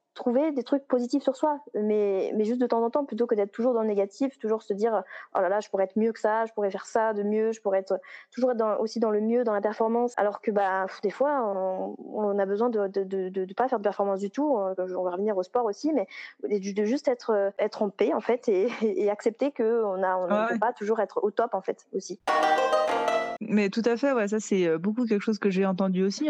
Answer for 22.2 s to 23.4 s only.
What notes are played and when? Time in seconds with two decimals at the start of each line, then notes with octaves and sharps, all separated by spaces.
22.27 D#3 G3 A#3 F#4
22.43 G4
22.58 C5
22.72 D#5
22.88 C#3 F3 A#3
23.08 E5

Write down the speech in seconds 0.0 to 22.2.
trouver des trucs positifs sur soi, mais, mais juste de temps en temps, plutôt que d'être toujours dans le négatif, toujours se dire oh là là, je pourrais être mieux que ça, je pourrais faire ça de mieux, je pourrais être toujours être dans, aussi dans le mieux, dans la performance, alors que bah des fois on, on a besoin de de, de de pas faire de performance du tout. Euh, on va revenir au sport aussi, mais de juste être être en paix en fait et, et accepter que on a on ne peut pas toujours être au top en fait aussi.